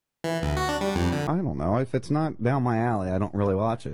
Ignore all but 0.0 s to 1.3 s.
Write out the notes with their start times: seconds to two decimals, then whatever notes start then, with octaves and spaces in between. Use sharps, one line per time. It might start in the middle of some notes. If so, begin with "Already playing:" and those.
0.24 E3
0.42 D2
0.57 F#4
0.69 D4
0.81 G3
0.95 F2
1.12 D3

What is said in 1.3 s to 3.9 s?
I don't know. If it's not down my alley, I don't really watch it.